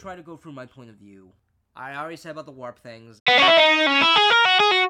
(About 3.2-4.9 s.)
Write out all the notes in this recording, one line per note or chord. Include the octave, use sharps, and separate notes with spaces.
B3
C#4 F#4
E4
D#4
C#4
E4
G#4
A#4
F#4
G#4
F#4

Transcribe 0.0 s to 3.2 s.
try to go through my point of view. I already said about the warp things.